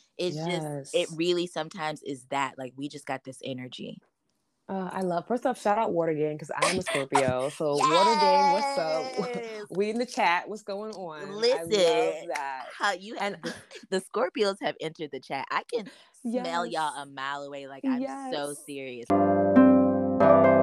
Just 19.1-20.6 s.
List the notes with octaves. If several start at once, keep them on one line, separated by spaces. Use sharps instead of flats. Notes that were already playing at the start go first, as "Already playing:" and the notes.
Already playing: G2 F3 D4
C4
G2 E3
D5
C5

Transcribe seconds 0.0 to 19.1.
it's yes. just, it really sometimes is that, like, we just got this energy. Uh, I love. First off, shout out Water Gang because I'm a Scorpio. So yes! Water Gang, what's up? we in the chat. What's going on? Listen, I love that. How you and the, the Scorpios have entered the chat. I can smell yes. y'all a mile away. Like I'm yes. so serious.